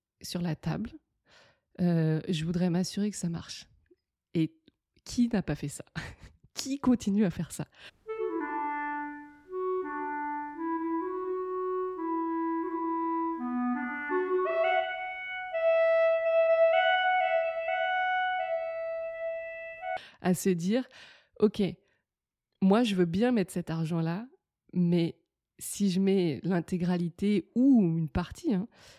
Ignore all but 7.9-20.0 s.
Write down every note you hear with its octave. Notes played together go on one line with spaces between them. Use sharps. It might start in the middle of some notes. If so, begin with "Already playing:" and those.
A4
F#4
E4
D4
F#4
D4
E4
E4
F#4
F#4
E4
F#4
E4
B3
D4
F#4
F#4
E5
F#5
F#5
E5
E5
E5
F#5
F#5
E5
E5
F#5
E5
E5
F#5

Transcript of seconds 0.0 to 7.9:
sur la table, je voudrais m'assurer que ça marche. Et qui n'a pas fait ça? qui continue à faire ça